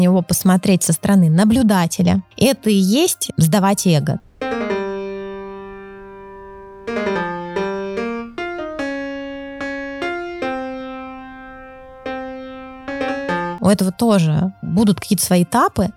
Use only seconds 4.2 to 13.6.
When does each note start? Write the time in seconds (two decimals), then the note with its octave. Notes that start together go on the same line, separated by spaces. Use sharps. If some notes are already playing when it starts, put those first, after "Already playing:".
4.41 C4
4.51 A#3
4.60 G#3
4.70 G3
6.87 A#3
6.96 G#3
7.06 G3
7.15 F3
7.56 G3
7.97 A#3
8.38 F4
8.58 D#4
8.79 C#4
9.61 C#4
10.02 F4
10.42 C4
12.06 C4
12.88 C#4
13.01 C4
13.08 C#4
13.29 F3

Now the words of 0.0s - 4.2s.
него посмотреть со стороны наблюдателя. Это и есть сдавать эго.